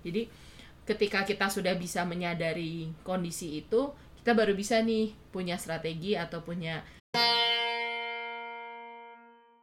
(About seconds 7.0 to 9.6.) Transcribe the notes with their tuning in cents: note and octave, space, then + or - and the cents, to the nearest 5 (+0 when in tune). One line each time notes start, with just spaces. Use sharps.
A#3 +10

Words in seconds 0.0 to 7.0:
Jadi ketika kita sudah bisa menyadari kondisi itu kita baru bisa nih punya strategi atau punya